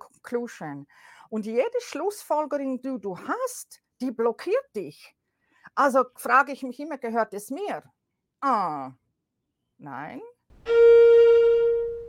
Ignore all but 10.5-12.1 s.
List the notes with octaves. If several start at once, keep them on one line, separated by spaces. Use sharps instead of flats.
A#4